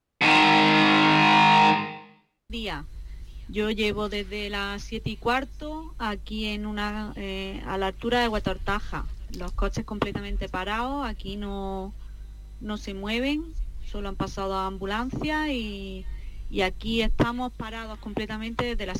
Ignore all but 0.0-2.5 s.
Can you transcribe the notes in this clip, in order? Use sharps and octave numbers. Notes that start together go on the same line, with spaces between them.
G#2 D#3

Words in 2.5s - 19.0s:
días. Yo llevo desde las 7 y cuarto aquí en una eh, a la altura de Huatortaja. Los coches completamente parados, aquí no, no se mueven, solo han pasado a ambulancia y, y aquí estamos parados completamente desde las